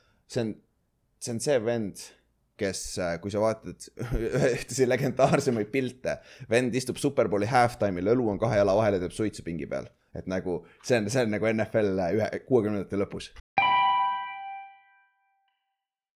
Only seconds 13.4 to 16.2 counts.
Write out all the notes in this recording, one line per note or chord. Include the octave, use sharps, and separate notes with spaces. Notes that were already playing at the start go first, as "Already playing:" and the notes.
G5 B5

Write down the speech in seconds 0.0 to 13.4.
see on, see on see vend, kes äh,, kui sa vaatad ühtesid legendaarsemaid pilte, vend istub Superbowli halftime'il, õlu on kahe jala vahel ja teeb suitsu pingi peal. et nagu see on, see on nagu NFL ühe, kuuekümnendate lõpus.